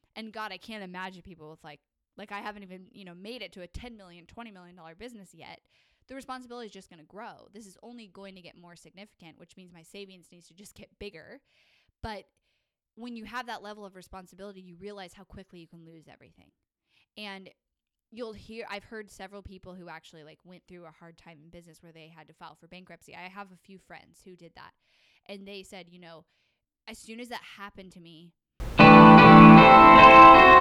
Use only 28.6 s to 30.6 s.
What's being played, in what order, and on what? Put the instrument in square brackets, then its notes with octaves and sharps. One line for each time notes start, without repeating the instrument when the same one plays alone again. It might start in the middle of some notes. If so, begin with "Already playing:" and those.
[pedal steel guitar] E3 A3 D4 G4 B4
E3 A3 D4 G4 B4
C4 E4 A4 C5
C4 E4 A4 C5
C4 F#4 C5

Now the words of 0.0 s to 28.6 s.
and God, I can't imagine people with like like I haven't even, you know, made it to a 10 million, 20 million dollar business yet. The responsibility is just going to grow. This is only going to get more significant, which means my savings needs to just get bigger. But when you have that level of responsibility, you realize how quickly you can lose everything. And you'll hear I've heard several people who actually like went through a hard time in business where they had to file for bankruptcy. I have a few friends who did that. And they said, you know, as soon as that happened to me,